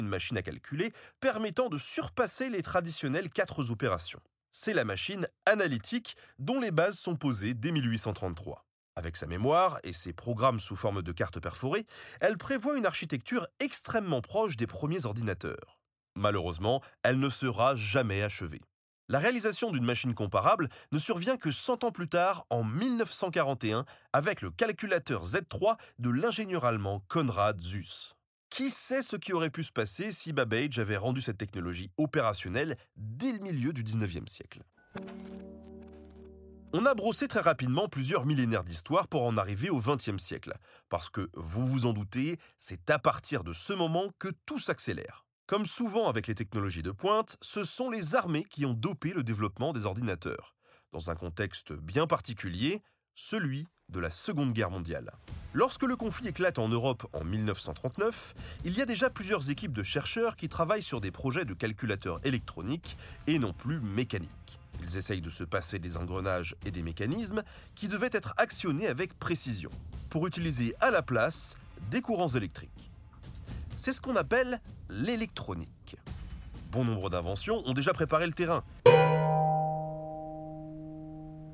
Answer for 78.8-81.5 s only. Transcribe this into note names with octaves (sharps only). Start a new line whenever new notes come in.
D#3 B4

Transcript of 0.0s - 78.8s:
une machine à calculer permettant de surpasser les traditionnelles quatre opérations. C'est la machine analytique dont les bases sont posées dès 1833. Avec sa mémoire et ses programmes sous forme de cartes perforées, elle prévoit une architecture extrêmement proche des premiers ordinateurs. Malheureusement, elle ne sera jamais achevée. La réalisation d'une machine comparable ne survient que 100 ans plus tard, en 1941, avec le calculateur Z3 de l'ingénieur allemand Konrad Zuse. Qui sait ce qui aurait pu se passer si Babbage avait rendu cette technologie opérationnelle dès le milieu du 19e siècle? On a brossé très rapidement plusieurs millénaires d'histoire pour en arriver au XXe siècle, parce que, vous vous en doutez, c'est à partir de ce moment que tout s'accélère. Comme souvent avec les technologies de pointe, ce sont les armées qui ont dopé le développement des ordinateurs, dans un contexte bien particulier, celui de la Seconde Guerre mondiale. Lorsque le conflit éclate en Europe en 1939, il y a déjà plusieurs équipes de chercheurs qui travaillent sur des projets de calculateurs électroniques et non plus mécaniques. Ils essayent de se passer des engrenages et des mécanismes qui devaient être actionnés avec précision, pour utiliser à la place des courants électriques. C'est ce qu'on appelle l'électronique. Bon nombre d'inventions ont déjà préparé le terrain.